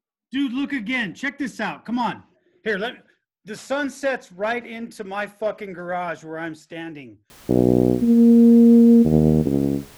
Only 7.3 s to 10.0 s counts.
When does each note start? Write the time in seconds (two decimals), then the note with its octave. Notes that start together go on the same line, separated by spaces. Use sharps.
7.49 B1
8.02 A#3
9.05 D#2
9.46 C#2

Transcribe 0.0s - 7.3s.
Dude, look again. Check this out. Come on. Here, let the sun sets right into my fucking garage where I'm standing.